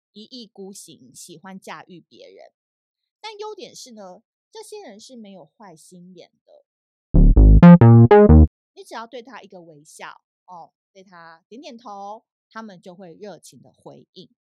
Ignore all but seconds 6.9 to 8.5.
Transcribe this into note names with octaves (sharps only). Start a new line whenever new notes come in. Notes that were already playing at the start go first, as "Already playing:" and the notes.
D1
G#1
F3
A#2
G#3
D#2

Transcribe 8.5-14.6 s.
你只要对他一个微笑，哦，对他点点头，他们就会热情的回应。